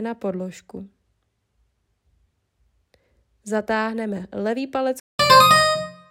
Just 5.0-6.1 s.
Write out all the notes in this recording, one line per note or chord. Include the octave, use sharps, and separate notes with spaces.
D5
C5
D#6
D#5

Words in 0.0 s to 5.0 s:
na podložku. Zatáhneme levý palec